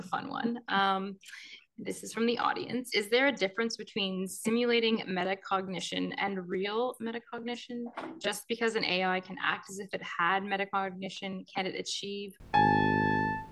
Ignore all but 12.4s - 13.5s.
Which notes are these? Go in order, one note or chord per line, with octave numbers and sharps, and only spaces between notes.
G#1 G#5 A5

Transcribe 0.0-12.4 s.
a fun one. Um, this is from the audience. Is there a difference between simulating metacognition and real metacognition? Just because an AI can act as if it had metacognition, can it achieve